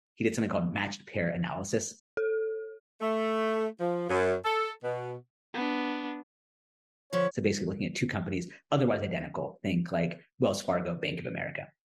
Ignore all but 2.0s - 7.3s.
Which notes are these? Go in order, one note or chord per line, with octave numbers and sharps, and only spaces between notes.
A4
A3
F3
F#2
A4
B2
B3 D4
D3 F3 B4 C#5